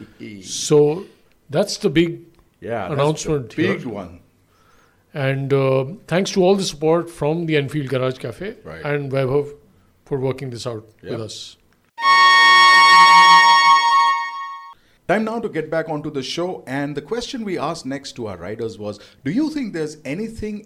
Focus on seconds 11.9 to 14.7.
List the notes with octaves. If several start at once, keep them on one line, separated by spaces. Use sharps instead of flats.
A#5 C#6